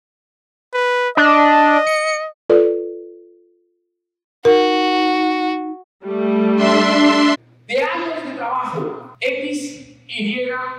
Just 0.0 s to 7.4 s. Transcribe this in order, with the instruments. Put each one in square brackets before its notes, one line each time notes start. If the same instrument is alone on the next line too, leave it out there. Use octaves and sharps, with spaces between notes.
[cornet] B4
[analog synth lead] D4 [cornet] D#5
[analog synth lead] C#7
[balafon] F4 A4 B4 D5
[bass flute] D#4 [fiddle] F#4 [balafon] A#4
[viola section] G3 A3
[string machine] D4 E5 C6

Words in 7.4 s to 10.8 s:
de años de trabajo, X, Y